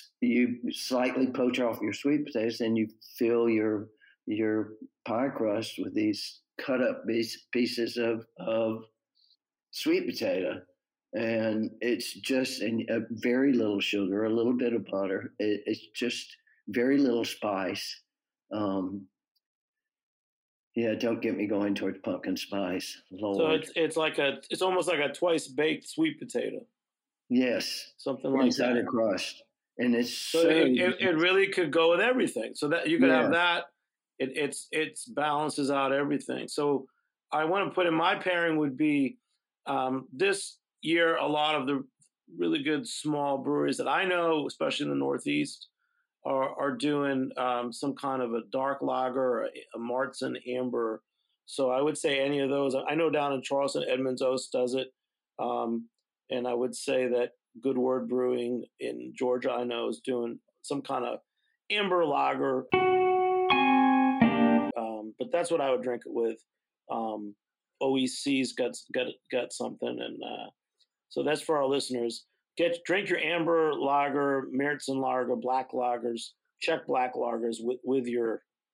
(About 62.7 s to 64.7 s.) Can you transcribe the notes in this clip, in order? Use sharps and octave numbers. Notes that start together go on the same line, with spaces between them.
F#4
C4 G#5 C#6
A#3 D4 G4